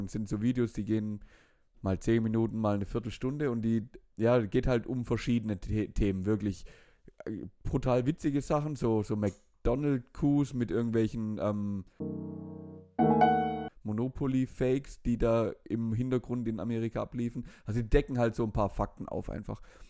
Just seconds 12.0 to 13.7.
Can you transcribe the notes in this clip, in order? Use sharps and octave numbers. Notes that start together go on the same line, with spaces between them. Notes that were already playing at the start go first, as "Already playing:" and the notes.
Already playing: F#2 D#3 A3
D#2 D#3 A3 F#5
G#5
F#5